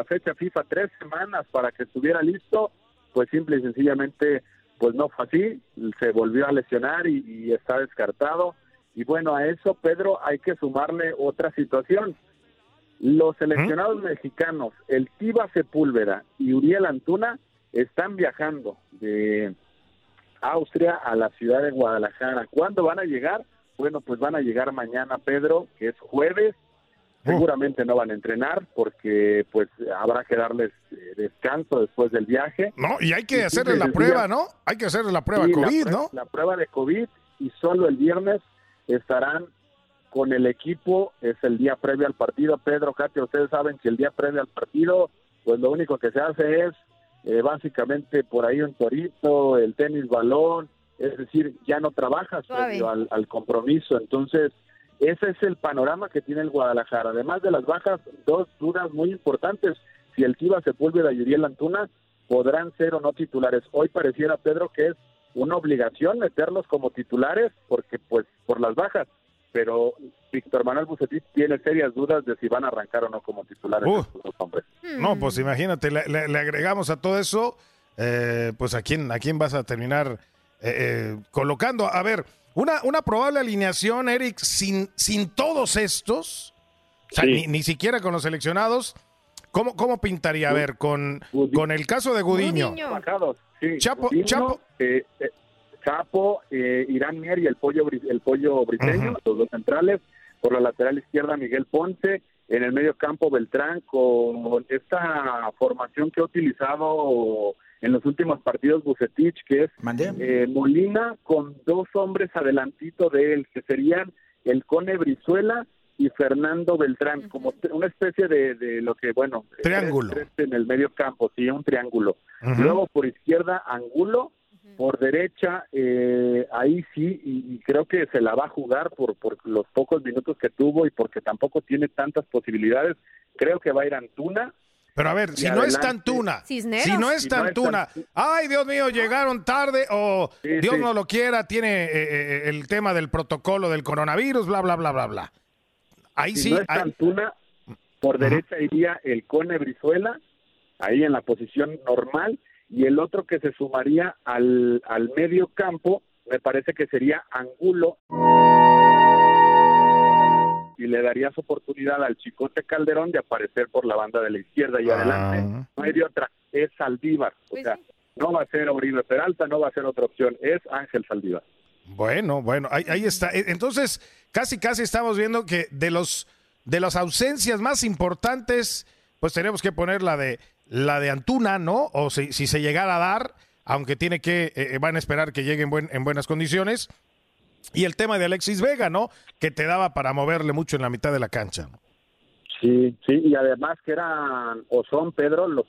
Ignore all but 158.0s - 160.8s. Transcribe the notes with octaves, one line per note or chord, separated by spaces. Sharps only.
E2 B2 D4 A#5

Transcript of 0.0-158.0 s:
fecha FIFA, tres semanas para que estuviera listo, pues simple y sencillamente pues no fue así, se volvió a lesionar y, y está descartado. Y bueno, a eso, Pedro, hay que sumarle otra situación. Los seleccionados mexicanos, el Tiva Sepúlveda y Uriel Antuna, están viajando de Austria a la ciudad de Guadalajara. ¿Cuándo van a llegar? Bueno, pues van a llegar mañana, Pedro, que es jueves. Seguramente no van a entrenar porque pues habrá que darles eh, descanso después del viaje. No, y hay que hacerle la prueba, ¿no? Hay que hacerle la prueba Sí, la COVID, ¿no? La prueba de COVID y solo el viernes estarán con el equipo, es el día previo al partido. Pedro, Katia, ustedes saben que el día previo al partido, pues lo único que se hace es eh, básicamente por ahí un torito, el tenis balón, es decir, ya no trabajas previo al, al compromiso. Entonces, ese es el panorama que tiene el Guadalajara. Además de las bajas, dos dudas muy importantes. Si el Tiva Sepúlveda y Uriel Antuna podrán ser o no titulares. Hoy pareciera, Pedro, que es una obligación meterlos como titulares porque pues por las bajas, pero Víctor Manuel Bucetich tiene serias dudas de si van a arrancar o no como titulares Uh. estos dos hombres. No, pues imagínate, le, le- le agregamos a todo eso, eh, pues a quién, a quién vas a terminar eh, eh, colocando. A ver, una, una probable alineación, Eric, sin, sin todos estos, o sea, Sí. ni, ni siquiera con los seleccionados, ¿cómo, cómo pintaría? A ver, con, con el caso de Gudiño. Gudiño. Bajados, sí. Chapo- Gudiño, Chapo. eh, eh, Chapo, eh, Irán Mier y el pollo, el pollo briseño, Ujú. los dos centrales. Por la lateral izquierda, Miguel Ponce. En el medio campo, Beltrán, con esta formación que ha utilizado en los últimos partidos Bucetich, que es eh, Molina con dos hombres adelantito de él, que serían el Cone Brizuela y Fernando Beltrán, como una especie de, de lo que, bueno, Triángulo. tres- tres en el medio campo, sí, un triángulo. Luego por izquierda, Angulo, por derecha, eh, ahí sí, y, y creo que se la va a jugar por, por los pocos minutos que tuvo y porque tampoco tiene tantas posibilidades. Creo que va a ir Antuna. Pero a ver, si no adelante. Tantuna, si no es Si no es Tantuna, Tan- ay Dios mío, llegaron tarde o Sí, Dios sí. no lo quiera, tiene eh, eh, el tema del protocolo del coronavirus, bla, bla, bla, bla, bla. Ahí Si sí, no es ahí- Antuna, por derecha iría el Cone Brizuela, ahí en la posición normal, y el otro que se sumaría al, al medio campo, me parece que sería Angulo